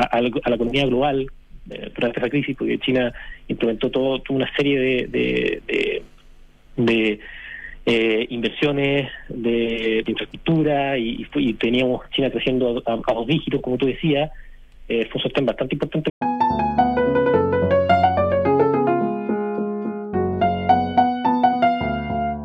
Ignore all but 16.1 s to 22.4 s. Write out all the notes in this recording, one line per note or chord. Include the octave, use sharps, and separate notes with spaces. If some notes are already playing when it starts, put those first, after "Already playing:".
B3 G#5
A5
D2
G#5
B3 F#5
B4
C#3
B4
B4
F#1 A4
B4
F#2
C#5
F#2 F5
F#5
F#1 D5
C#5
C#3 G#4
A4
B3 G#4
F4
G#3
G#3
G#3
G#3
F#1 F#4
F#1 F5
B3 F#5
B3 F#5
B3 A5
F#5
B3
F5
D2
D2